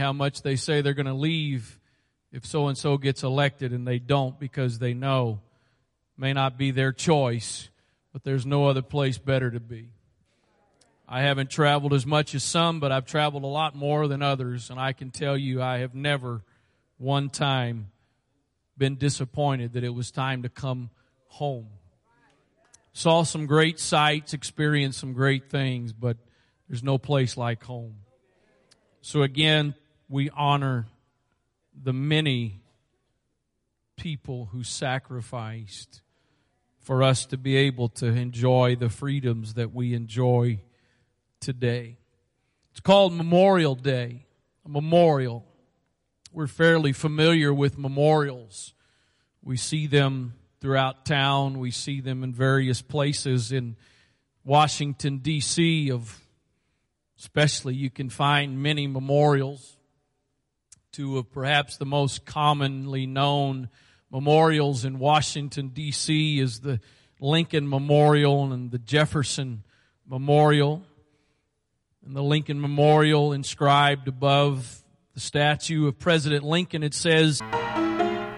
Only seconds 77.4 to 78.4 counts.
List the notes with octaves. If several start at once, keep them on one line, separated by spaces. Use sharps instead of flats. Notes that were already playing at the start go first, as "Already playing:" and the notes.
Already playing: A2
B1 A#4
E4
G#3 F4